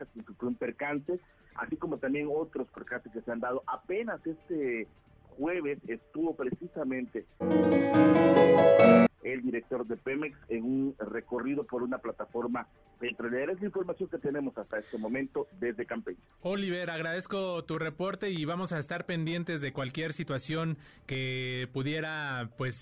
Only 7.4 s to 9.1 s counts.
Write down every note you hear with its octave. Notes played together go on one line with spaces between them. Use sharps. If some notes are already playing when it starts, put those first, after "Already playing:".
Already playing: F#2 E3 A#3
D#4
D#4
C#4
F#2 C#3 E3 D#4
C#4 E4
G#4 B4
C#5 E5
E2 C#3 F#3 A#3 C#5 E5